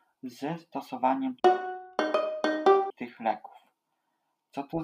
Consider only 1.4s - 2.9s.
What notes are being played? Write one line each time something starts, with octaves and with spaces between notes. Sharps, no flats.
F#4
D#4
D#5
D#4
G4